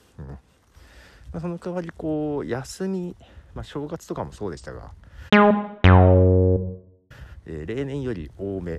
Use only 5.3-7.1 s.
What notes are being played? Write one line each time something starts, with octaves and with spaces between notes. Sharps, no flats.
G#3
F#2